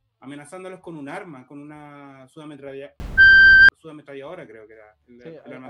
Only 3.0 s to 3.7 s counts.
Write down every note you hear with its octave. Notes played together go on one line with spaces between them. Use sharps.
G6